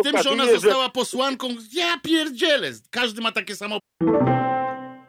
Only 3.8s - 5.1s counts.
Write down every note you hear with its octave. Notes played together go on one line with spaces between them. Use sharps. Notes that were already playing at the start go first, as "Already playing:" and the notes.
E3
A3
D4
C3
C4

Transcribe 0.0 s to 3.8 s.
tym, że ona okazuje, że- została posłanką. Ja pierdzielę. Każdy ma takie samo